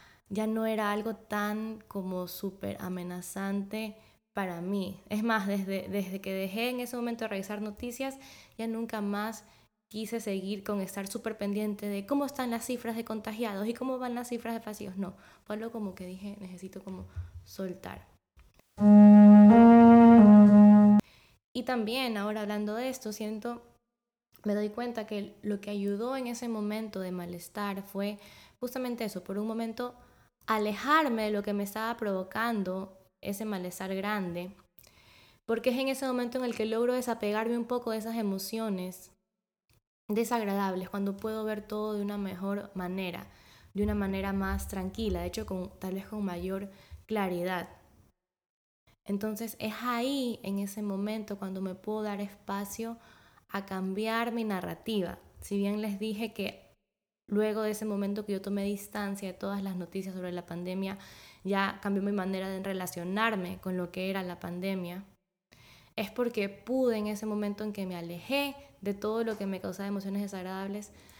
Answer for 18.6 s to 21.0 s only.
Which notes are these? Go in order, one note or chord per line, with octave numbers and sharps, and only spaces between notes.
G#3
A#3
G#3
G#3